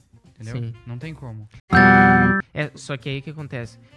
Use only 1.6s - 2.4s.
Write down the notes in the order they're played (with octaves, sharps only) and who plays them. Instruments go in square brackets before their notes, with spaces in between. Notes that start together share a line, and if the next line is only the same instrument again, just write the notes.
[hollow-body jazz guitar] F2 B2 [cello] G3 [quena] F#5 [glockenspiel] E6 G6 A6